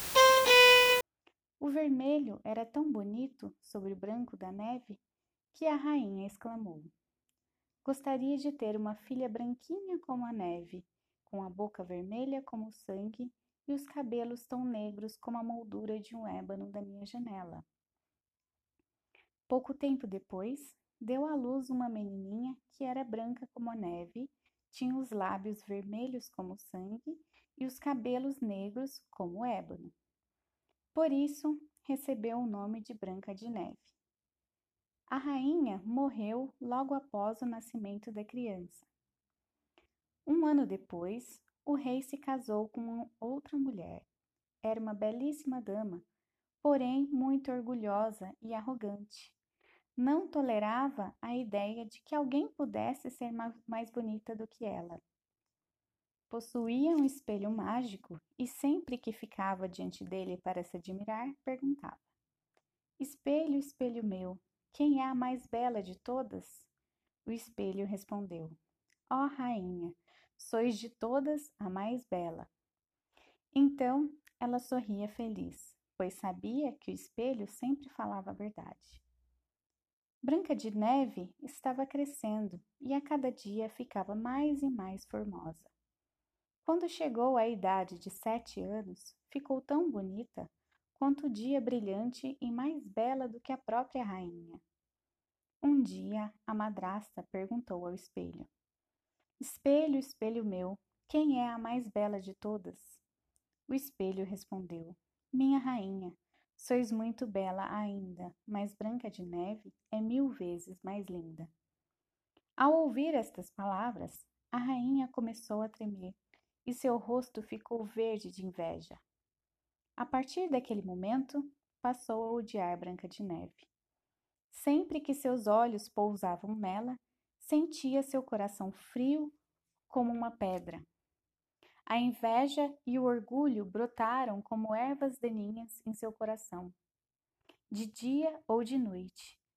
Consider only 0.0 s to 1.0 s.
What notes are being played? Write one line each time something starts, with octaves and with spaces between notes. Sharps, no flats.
C5
B4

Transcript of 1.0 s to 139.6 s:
O vermelho era tão bonito sobre o branco da neve que a rainha exclamou: Gostaria de ter uma filha branquinha como a neve, com a boca vermelha como o sangue e os cabelos tão negros como a moldura de um ébano da minha janela. Pouco tempo depois, deu à luz uma menininha que era branca como a neve, tinha os lábios vermelhos como o sangue e os cabelos negros como o ébano. Por isso, recebeu o nome de Branca de Neve. A rainha morreu logo após o nascimento da criança. Um ano depois, o rei se casou com outra mulher. Era uma belíssima dama, porém muito orgulhosa e arrogante. Não tolerava a ideia de que alguém pudesse ser mais bonita do que ela. Possuía um espelho mágico e sempre que ficava diante dele para se admirar, perguntava: Espelho, espelho meu, quem é a mais bela de todas? O espelho respondeu: Ó oh, rainha, sois de todas a mais bela. Então ela sorria feliz, pois sabia que o espelho sempre falava a verdade. Branca de Neve estava crescendo e a cada dia ficava mais e mais formosa. Quando chegou à idade de sete anos, ficou tão bonita quanto dia brilhante e mais bela do que a própria rainha. Um dia, a madrasta perguntou ao espelho: Espelho, espelho meu, quem é a mais bela de todas? O espelho respondeu: Minha rainha, sois muito bela ainda, mas Branca de Neve é mil vezes mais linda. Ao ouvir estas palavras, a rainha começou a tremer e seu rosto ficou verde de inveja. A partir daquele momento, passou a odiar Branca de Neve. Sempre que seus olhos pousavam nela, sentia seu coração frio como uma pedra. A inveja e o orgulho brotaram como ervas daninhas em seu coração. De dia ou de noite,